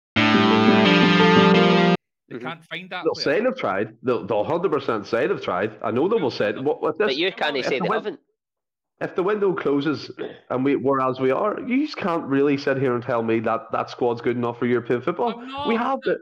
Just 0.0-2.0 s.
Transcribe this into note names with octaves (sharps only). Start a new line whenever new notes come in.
A2 D4
G3
A4
G3
F3 D4
G3
A4
G3
F3 A#3
A#4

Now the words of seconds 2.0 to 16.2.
They mm-hmm. can't find that. They'll player. say they've tried. They'll, they'll 100% say they've tried. I know they will say. What, what this, but you can't say they haven't. If the window closes and we were as we are, you just can't really sit here and tell me that that squad's good enough for European football. Oh, Not, we have it.